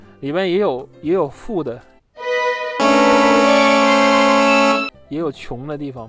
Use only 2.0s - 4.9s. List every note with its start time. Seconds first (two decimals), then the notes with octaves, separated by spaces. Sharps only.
2.19 B4 D#5
2.80 A3 C#4 D4 A#4 B4
3.45 D5 C#6 D6
3.83 C5 C6
4.42 E6